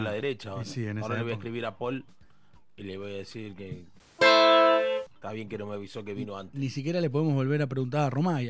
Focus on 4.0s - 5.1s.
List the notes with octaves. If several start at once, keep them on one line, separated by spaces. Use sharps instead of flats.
A3 E4 C5